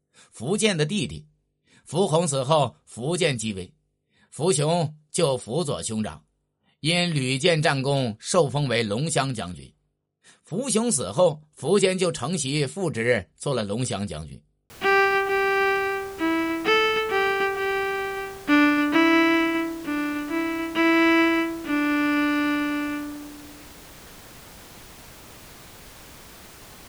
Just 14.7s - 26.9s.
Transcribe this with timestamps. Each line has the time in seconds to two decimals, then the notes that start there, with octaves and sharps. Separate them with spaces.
14.83 G4
15.28 G4
16.19 E4
16.65 A4
17.10 G4
17.55 G4
18.48 D4
18.93 E4
19.85 D4
20.30 E4
20.76 E4
21.66 D4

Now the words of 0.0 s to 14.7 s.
苻建的弟弟，苻弘死后，苻建继位，苻雄就辅佐兄长，因屡建战功，受封为龙骧将军。苻雄死后，苻坚就承袭父职，做了龙骧将军。